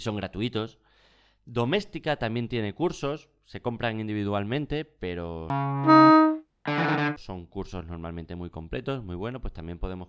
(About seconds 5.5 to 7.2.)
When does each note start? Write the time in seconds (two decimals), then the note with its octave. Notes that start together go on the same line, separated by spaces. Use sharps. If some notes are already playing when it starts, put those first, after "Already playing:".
Already playing: C#3
5.86 D#4
6.68 D3
6.78 E3
6.88 D#3
6.98 D3